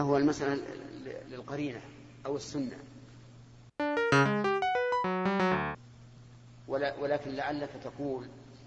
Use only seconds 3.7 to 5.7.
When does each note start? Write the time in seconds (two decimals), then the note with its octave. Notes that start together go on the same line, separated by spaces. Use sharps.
3.80 D4
3.97 A#4
4.12 C#3
4.25 G#3
4.44 G4
4.62 F#5
4.75 B4
4.92 B5
5.04 F#3
5.25 G3
5.39 F#3
5.51 D2